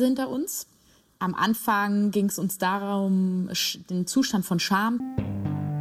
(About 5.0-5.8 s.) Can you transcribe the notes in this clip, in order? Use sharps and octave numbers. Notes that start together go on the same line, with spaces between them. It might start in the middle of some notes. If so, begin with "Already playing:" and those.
Already playing: C4
G2
D3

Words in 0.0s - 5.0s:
hinter uns. Am Anfang ging es uns darum, den Zustand von Scham